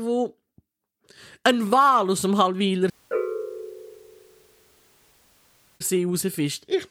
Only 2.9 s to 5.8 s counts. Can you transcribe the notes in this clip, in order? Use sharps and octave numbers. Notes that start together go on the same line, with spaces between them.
F#4 G#4 A4 B4 C5